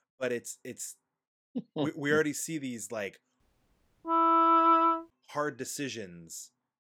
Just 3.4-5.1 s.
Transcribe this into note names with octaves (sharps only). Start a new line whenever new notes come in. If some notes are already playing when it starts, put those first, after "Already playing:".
E4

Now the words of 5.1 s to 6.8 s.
hard decisions